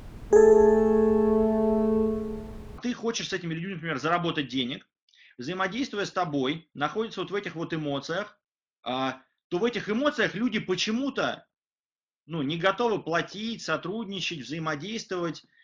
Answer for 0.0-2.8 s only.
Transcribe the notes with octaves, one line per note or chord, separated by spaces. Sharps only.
A3 G#4 A4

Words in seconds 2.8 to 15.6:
ты хочешь с этими людьми, например, заработать денег, взаимодействуя с тобой, находятся вот в этих вот эмоциях, а, то в этих эмоциях люди почему-то ну, не готовы платить, сотрудничать, взаимодействовать.